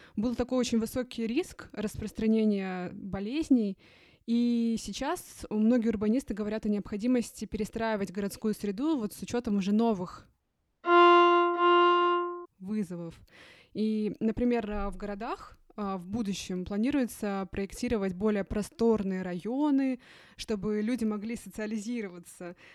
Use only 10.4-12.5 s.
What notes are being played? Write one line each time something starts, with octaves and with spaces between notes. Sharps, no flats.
F4
F4